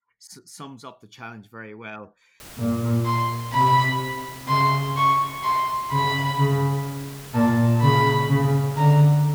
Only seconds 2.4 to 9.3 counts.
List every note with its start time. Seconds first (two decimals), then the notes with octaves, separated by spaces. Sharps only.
2.57 A#2
3.05 C6
3.53 C3 B5
4.48 C#3 C6
4.96 C#6
5.44 C6
5.91 C#3 B5
6.38 C#3
7.34 A#2 A5
7.81 C#3 B5
8.29 C#3
8.77 D3 A#5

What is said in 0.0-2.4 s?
s- sums up the challenge very well?